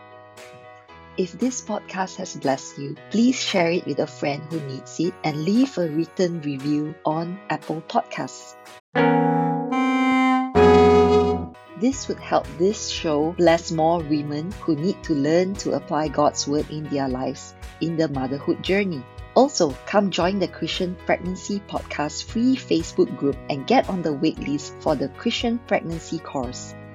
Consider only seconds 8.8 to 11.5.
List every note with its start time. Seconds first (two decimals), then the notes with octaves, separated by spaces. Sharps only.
8.96 E3 B3 C#4 A#4
9.72 C4
10.55 F2 F#3 B3 G#4 G#5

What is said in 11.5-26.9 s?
This would help this show bless more women who need to learn to apply God's Word in their lives in the motherhood journey. Also, come join the Christian Pregnancy Podcast free Facebook group and get on the waitlist for the Christian Pregnancy course.